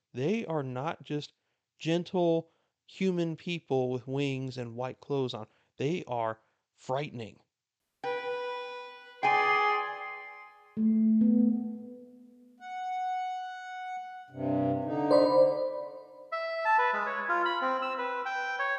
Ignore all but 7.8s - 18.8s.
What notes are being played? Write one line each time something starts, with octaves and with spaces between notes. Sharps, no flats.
B4 G5
G#4 D5 G5 G#5 C6
A3
B3
F#5
G2 C3
D3 D#4
C5 D5 B5
E5
A5
B4
G#3
C#5
F4
B5
C4
E6
B4
G5
C#5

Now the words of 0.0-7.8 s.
They are not just gentle human people with wings and white clothes on. They are frightening.